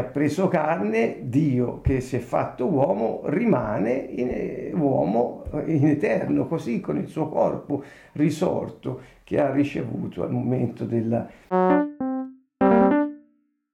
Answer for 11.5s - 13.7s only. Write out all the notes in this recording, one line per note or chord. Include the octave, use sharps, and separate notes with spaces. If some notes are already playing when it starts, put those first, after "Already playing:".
Already playing: F#3
D4
C4
G3 C4
A#3
C4
D4